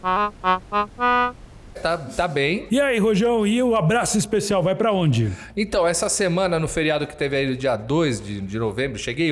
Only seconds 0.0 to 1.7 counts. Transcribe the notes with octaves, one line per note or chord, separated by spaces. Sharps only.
F#3
G#3
F#3
G#3
B3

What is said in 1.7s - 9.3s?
Tá, tá bem. E aí, Rojão, e o abraço especial vai pra onde? Então, essa semana, no feriado que teve aí no dia 2 de, de novembro, cheguei